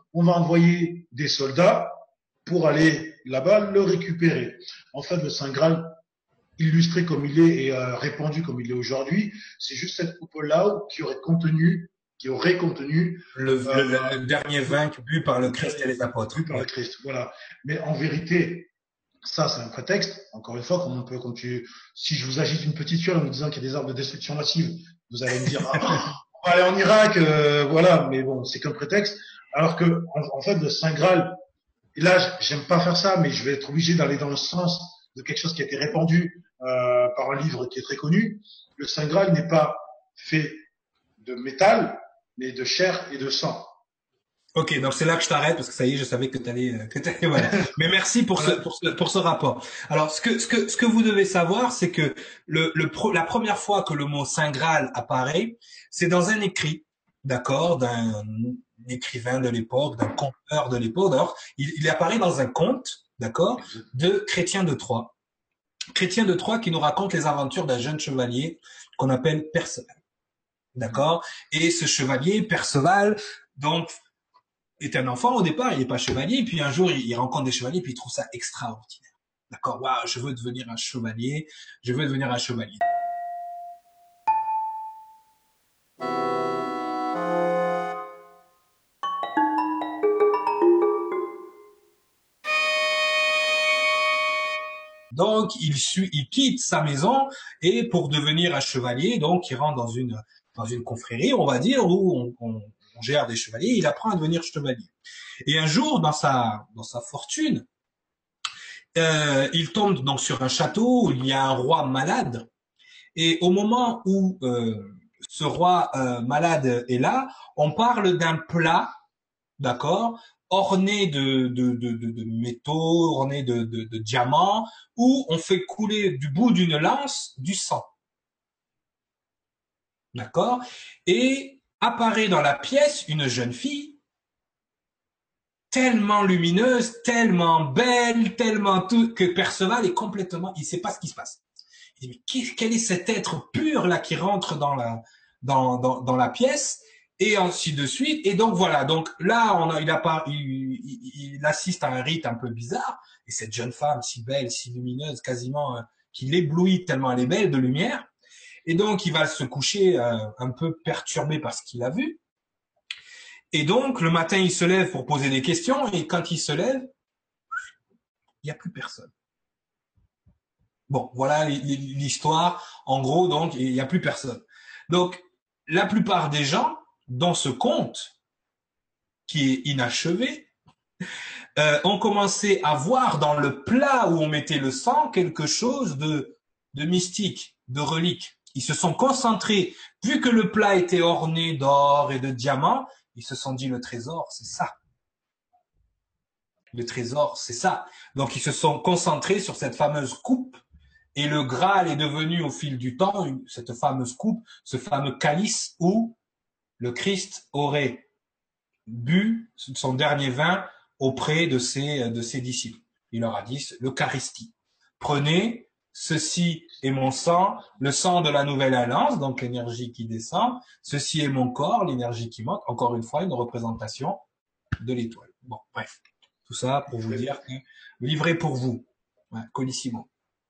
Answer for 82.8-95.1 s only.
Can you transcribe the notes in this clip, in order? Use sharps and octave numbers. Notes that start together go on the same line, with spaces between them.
F5
A5
C3 E3 B3 F#4 E5
D#4
F3 F4 G#4 F#5
C#6
F5
D#4
B5
F5
G#4
G#4
B5
A#5
F4
G#4
F#4
D#5 C#6